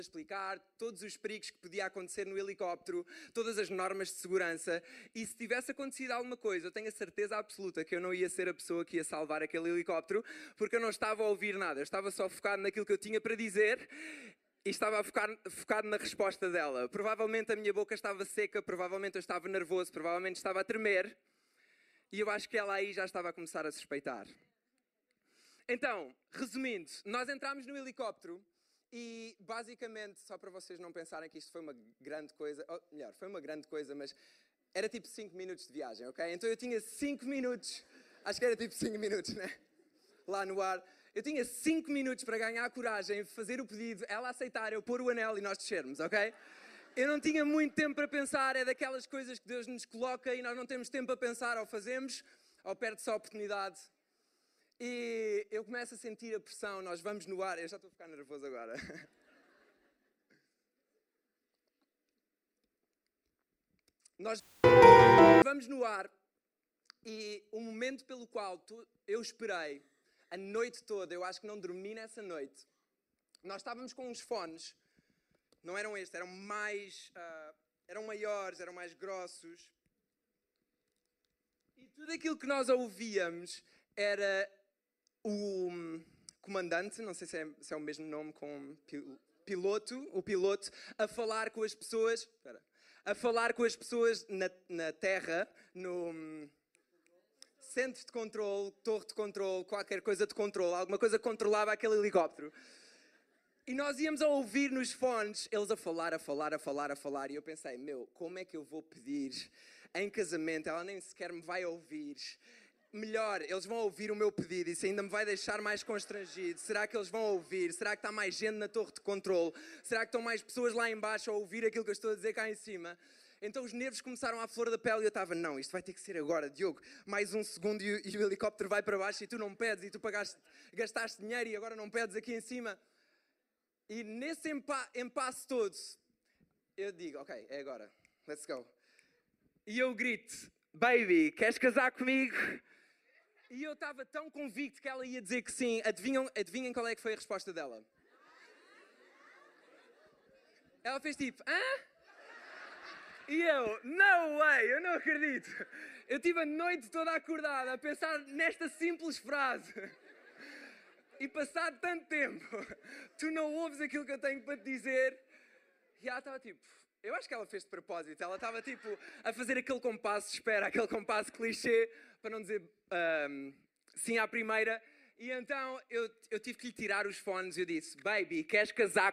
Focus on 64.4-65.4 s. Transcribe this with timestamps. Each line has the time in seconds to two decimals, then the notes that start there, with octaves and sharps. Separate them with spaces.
64.64 A#2 B4
64.76 G4
64.82 G3 A#4
64.99 A#2 G4
65.18 G3 E4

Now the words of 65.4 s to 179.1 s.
vamos no ar e o momento pelo qual eu esperei a noite toda, eu acho que não dormi nessa noite. Nós estávamos com uns fones, não eram estes, eram mais uh, eram maiores, eram mais grossos. E tudo aquilo que nós ouvíamos era o comandante, não sei se é, se é o mesmo nome com piloto, o piloto, a falar com as pessoas, espera, a falar com as pessoas na, na terra, no centro de controle, torre de controle, qualquer coisa de controle, alguma coisa controlava aquele helicóptero. E nós íamos a ouvir nos fones eles a falar, a falar, a falar, a falar. E eu pensei, meu, como é que eu vou pedir em casamento? Ela nem sequer me vai ouvir. Melhor, eles vão ouvir o meu pedido. Isso ainda me vai deixar mais constrangido. Será que eles vão ouvir? Será que está mais gente na torre de controle? Será que estão mais pessoas lá embaixo a ouvir aquilo que eu estou a dizer cá em cima? Então os nervos começaram à flor da pele e eu estava, não, isto vai ter que ser agora, Diogo. Mais um segundo e o, helicóptero vai para baixo e tu não pedes e tu pagaste, gastaste dinheiro e agora não pedes aqui em cima. E nesse empa impasse todo, eu digo, ok, é agora, let's go. E eu grito, baby, queres casar comigo? E eu estava tão convicto que ela ia dizer que sim. Adivinham, adivinhem qual é que foi a resposta dela? Ela fez tipo, hã? E eu, no way, eu não acredito. Eu tive a noite toda acordada a pensar nesta simples frase e passado tanto tempo, tu não ouves aquilo que eu tenho para te dizer. E ela estava tipo, eu acho que ela fez de propósito. Ela estava tipo a fazer aquele compasso de espera, aquele compasso clichê, para não dizer um, sim à primeira. E então eu, eu tive que lhe tirar os fones e eu disse: Baby, queres casar